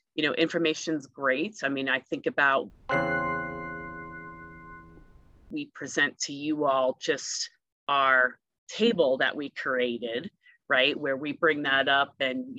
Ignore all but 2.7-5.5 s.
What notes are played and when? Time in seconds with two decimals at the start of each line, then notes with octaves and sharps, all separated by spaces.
2.89 E2 C#3 C4 C6 F#6 C7